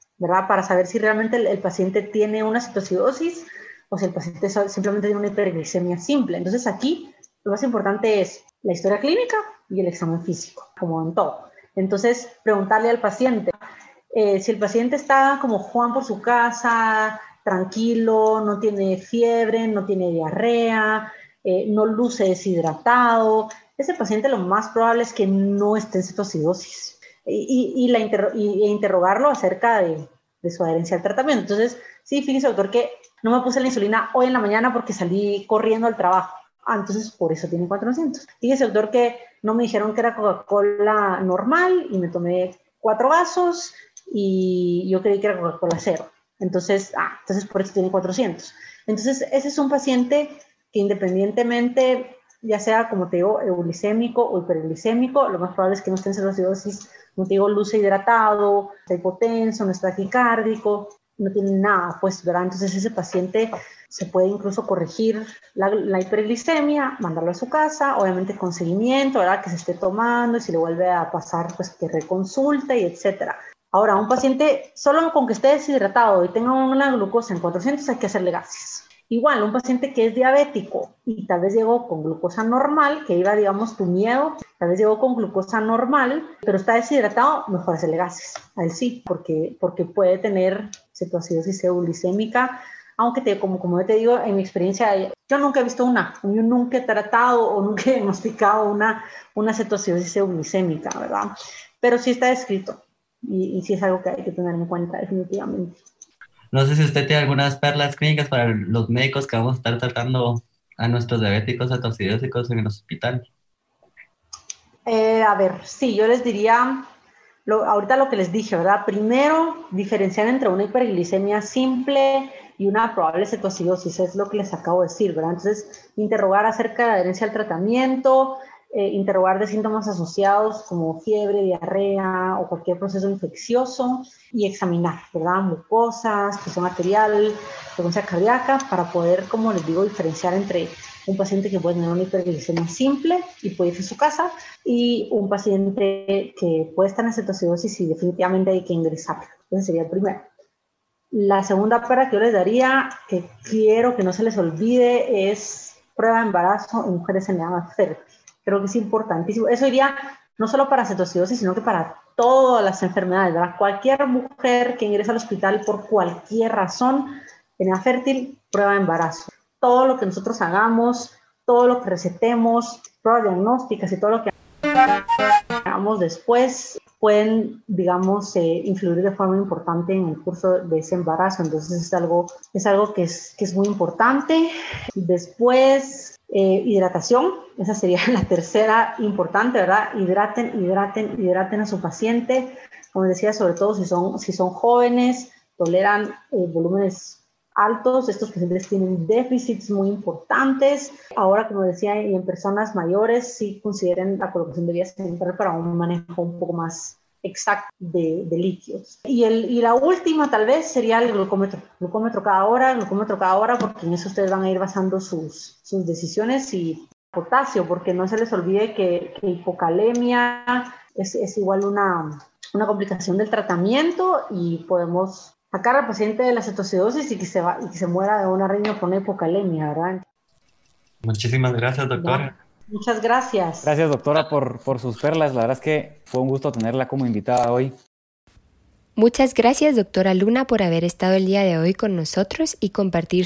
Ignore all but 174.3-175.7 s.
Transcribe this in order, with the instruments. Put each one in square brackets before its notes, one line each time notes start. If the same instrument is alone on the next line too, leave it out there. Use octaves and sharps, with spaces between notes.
[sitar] D4
[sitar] C4 [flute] G5
[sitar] G3 A#3 [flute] G#5
[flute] A#5
[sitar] G#3 C4
[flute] G#5
[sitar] A#3